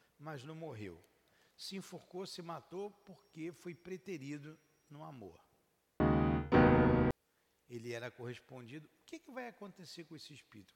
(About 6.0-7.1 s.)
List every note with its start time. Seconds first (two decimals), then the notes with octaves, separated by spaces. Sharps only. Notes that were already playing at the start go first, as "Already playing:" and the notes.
Already playing: D#2 C#3 G#3 D#4 F#4
6.52 F1 D#2 D#3 F#3 B3